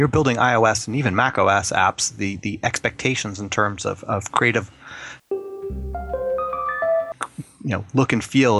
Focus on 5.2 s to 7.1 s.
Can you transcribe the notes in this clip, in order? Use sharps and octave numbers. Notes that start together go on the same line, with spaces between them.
G4
C2
F5
C5
D#6
D6
A6
E5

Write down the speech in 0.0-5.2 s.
you're building iOS and even Mac OS apps, the the expectations in terms of, of creative